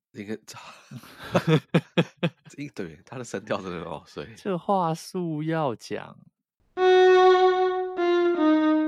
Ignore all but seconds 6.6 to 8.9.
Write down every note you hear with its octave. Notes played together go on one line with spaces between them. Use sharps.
F#4
F4
D#4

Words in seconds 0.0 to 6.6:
应该，对，他的声调真的很好睡。这话术要讲。